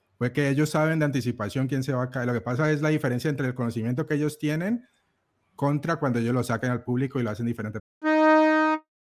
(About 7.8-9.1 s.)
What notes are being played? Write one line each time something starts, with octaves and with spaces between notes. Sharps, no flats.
D#4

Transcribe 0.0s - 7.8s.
fue que ellos saben de anticipación quién se va a caer. Lo que pasa es la diferencia entre el conocimiento que ellos tienen contra cuando ellos lo saquen al público y lo hacen diferente.